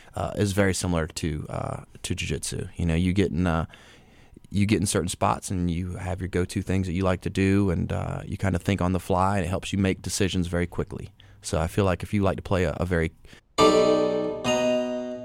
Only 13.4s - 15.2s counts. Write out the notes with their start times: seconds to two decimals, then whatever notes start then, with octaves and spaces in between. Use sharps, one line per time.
13.58 B1 G3 D#4 A4 D5 B5
14.45 B2 D#5 A#5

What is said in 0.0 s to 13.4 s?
uh, is very similar to uh, to jujitsu. You know, you get in uh, you get in certain spots and you have your go-to things that you like to do, and uh, you kind of think on the fly, and it helps you make decisions very quickly. So I feel like if you like to play a, a very